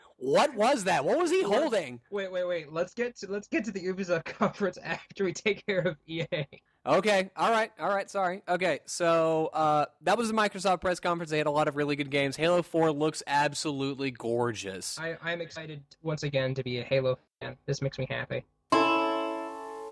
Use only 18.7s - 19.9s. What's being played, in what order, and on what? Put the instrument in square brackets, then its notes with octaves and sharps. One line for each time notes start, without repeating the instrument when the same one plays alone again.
[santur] C#4 A4 [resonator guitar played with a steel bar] E4 [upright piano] C6